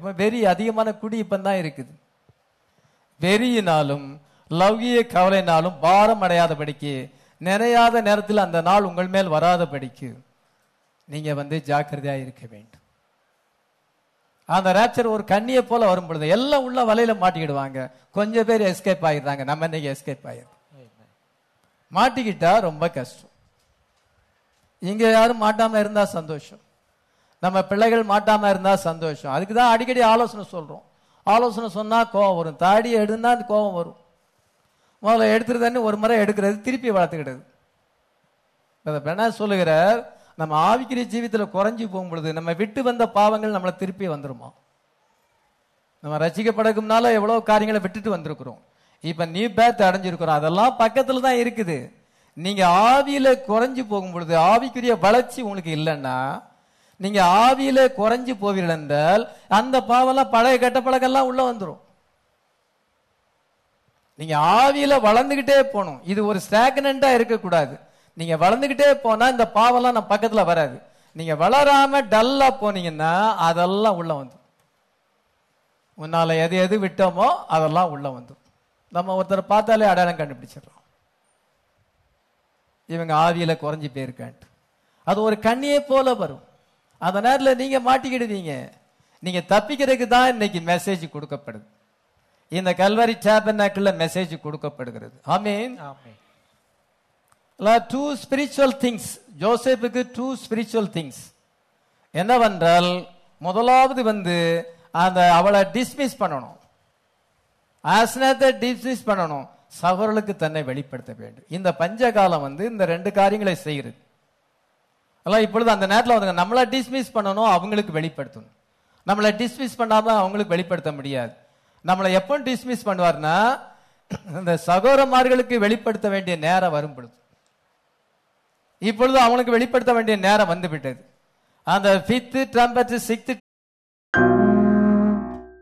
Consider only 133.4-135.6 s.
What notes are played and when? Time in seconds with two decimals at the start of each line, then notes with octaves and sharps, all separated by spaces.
134.14 B1 F4 G6
134.32 G#3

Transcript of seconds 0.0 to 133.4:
இப்போ வெறி அதிகமான குடி இப்போ தான் இருக்குது. வெறியினாலும் லௌகிய கவலைனாலும் பாரம் அடையாதபடிக்கு நினையாத நேரத்தில் அந்த நாள் உங்கள் மேல் வராதபடிக்கு நீங்க வந்து ஜாக்கிரதையா இருக்க வேண்டும். அந்த ரேப்சர் ஒரு கண்ணியை போல வரும் பொழுது எல்லாம் உள்ள வலையில மாட்டிக்கிடுவாங்க. கொஞ்சம் பேர் எஸ்கேப் ஆகிடுறாங்க நம்ம இன்னைக்கு எஸ்கேப் ஆகிடுறோம் மாட்டிக்கிட்டா ரொம்ப கஷ்டம். இங்க யாரும் மாட்டாம இருந்தா சந்தோஷம். நம்ம பிள்ளைகள் மாட்டாம இருந்தா சந்தோஷம். அதுக்கு தான் அடிக்கடி ஆலோசனை சொல்றோம். ஆலோசனை சொன்னால் கோவம் வரும். தாடியை எடுனா கோபம் கோவம் வரும். முதல்ல எடுத்துருதானே ஒரு முறை எடுக்கிறது திருப்பி வளர்த்துக்கிட்டது. பெண்ணா என்ன சொல்லுகிறார் நம்ம ஆவிக்கிற ஜீவித்தில் குறைஞ்சி போகும் பொழுது நம்ம விட்டு வந்த பாவங்கள் நம்மளை திருப்பி வந்துருமா? நம்ம ரசிக்கப்படக்கும்னால எவ்வளோ காரியங்களை விட்டுட்டு வந்திருக்கிறோம். இப்போ நீ பேத் அடைஞ்சிருக்கிறோம். அதெல்லாம் பக்கத்தில் தான் இருக்குது. நீங்கள் ஆவியில் குறைஞ்சி போகும் பொழுது ஆவிக்குரிய வளர்ச்சி உங்களுக்கு இல்லைன்னா நீங்க ஆவியில குறைஞ்சு போவீர்கள் என்றால் அந்த பாவெல்லாம் பழைய கெட்ட பழக்கெல்லாம் உள்ள வந்துடும் நீங்க ஆவியில வளர்ந்துகிட்டே போகணும். இது ஒரு ஸ்டாக்னண்டா இருக்கக்கூடாது. நீங்க வளர்ந்துகிட்டே போனா இந்த பாவெல்லாம் நம்ம பக்கத்துல வராது. நீங்க வளராம டல்லா போனீங்கன்னா அதெல்லாம் உள்ள வந்துடும் உன்னால எது எது விட்டோமோ அதெல்லாம் உள்ள வந்துடும் நம்ம ஒருத்தரை பார்த்தாலே அடையாளம் கண்டுபிடிச்சிடறோம். இவங்க ஆவியில குறைஞ்சி போயிருக்கான்ட்டு. அது ஒரு கண்ணியை போல வரும். அந்த நேரத்தில் நீங்க மாட்டிக்கிடுவீங்க. நீங்க தப்பிக்கிறதுக்கு தான் இன்னைக்கு மெசேஜ் கொடுக்கப்படுது. இந்த கல்வரி டேபர்னாக்கில் மெசேஜ் கொடுக்கப்படுகிறது. ஆமென். டூ ஸ்பிரிச்சுவல் திங்ஸ் ஜோசேப்புக்கு டூ ஸ்பிரிச்சுவல் திங்ஸ் என்னவென்றால் முதலாவது வந்து அந்த அவளை டிஸ்மிஸ் பண்ணணும். ஆசனத்தை டிஸ்மிஸ் பண்ணணும் சகோதரர்களுக்கு தன்னை வெளிப்படுத்த வேண்டும். இந்த பஞ்சகாலம் வந்து இந்த ரெண்டு காரியங்களை செய்கிறது. அதெல்லாம் இப்பொழுது அந்த நேரத்தில் வந்து நம்மளை டிஸ்மிஸ் பண்ணணும் அவங்களுக்கு வெளிப்படுத்தணும். நம்மளை டிஸ்மிஸ் பண்ணாம அவங்களுக்கு வெளிப்படுத்த முடியாது. நம்மளை எப்போ டிஸ்மிஸ் பண்ணுவார்னா இந்த சகோதரமார்களுக்கு வெளிப்படுத்த வேண்டிய நேரம் வரும் பொழுது. இப்பொழுது அவங்களுக்கு வெளிப்படுத்த வேண்டிய நேரம் வந்து விட்டது. அந்த ஃபிஃப்த்து ட்ரம்பட் சிக்ஸ்த்து